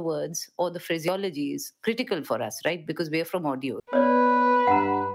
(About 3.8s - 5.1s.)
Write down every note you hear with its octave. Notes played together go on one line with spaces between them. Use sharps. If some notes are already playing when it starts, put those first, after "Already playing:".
B3 B4 C#5 D5
G2 F#5 A#5